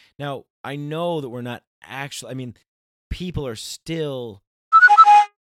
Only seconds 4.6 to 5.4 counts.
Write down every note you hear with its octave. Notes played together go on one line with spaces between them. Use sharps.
E6
F#6
G#5
E6
G#5